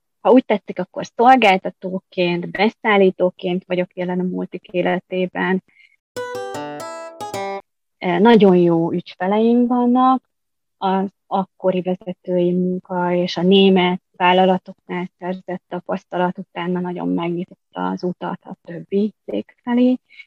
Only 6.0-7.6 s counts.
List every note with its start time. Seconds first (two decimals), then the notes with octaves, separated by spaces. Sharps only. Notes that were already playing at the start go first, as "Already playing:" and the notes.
6.16 B4
6.35 G4
6.54 D3
6.80 E4
7.21 G#4
7.34 G3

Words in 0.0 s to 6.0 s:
ha úgy tetszik, akkor szolgáltatóként, beszállítóként vagyok jelen a multik életében.